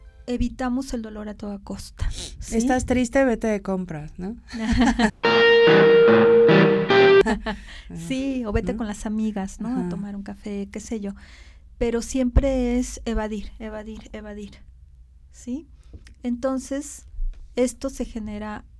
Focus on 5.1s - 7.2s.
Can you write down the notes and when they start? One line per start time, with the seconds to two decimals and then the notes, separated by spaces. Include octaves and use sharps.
5.25 A2 A#4
5.67 E3 G3
6.08 A2
6.48 E3 G3
6.90 A#2 G4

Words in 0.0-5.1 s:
evitamos el dolor a toda costa. Estás triste, vete de compras, ¿no?